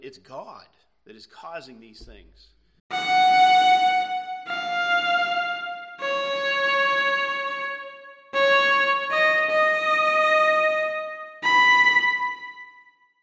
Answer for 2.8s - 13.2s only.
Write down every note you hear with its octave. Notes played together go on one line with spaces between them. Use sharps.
F#5
F5
C#5
C#5
D#5
D#5
B5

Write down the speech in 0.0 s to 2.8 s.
it's God that is causing these things